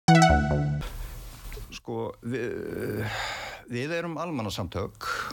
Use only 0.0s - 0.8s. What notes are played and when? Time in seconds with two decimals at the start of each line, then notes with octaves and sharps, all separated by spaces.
0.08 E3 F#5
0.15 E5
0.22 F#5
0.29 D2
0.51 D2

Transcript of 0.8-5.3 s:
sko við, við erum almannasamtök